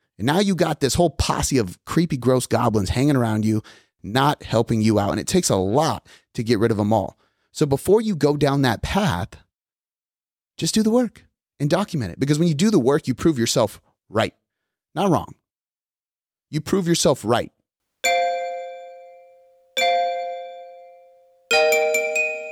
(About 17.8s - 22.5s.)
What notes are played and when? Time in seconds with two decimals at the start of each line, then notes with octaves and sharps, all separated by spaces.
18.04 C5 F5 D7
19.77 C5 F5 D7
21.51 A#4 D#5 G5 D#7
21.72 D7
21.94 D7
22.16 D#7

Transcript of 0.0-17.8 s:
And now you got this whole posse of creepy, gross goblins hanging around you, not helping you out. And it takes a lot to get rid of them all. So before you go down that path, just do the work and document it. Because when you do the work, you prove yourself right, not wrong. You prove yourself right.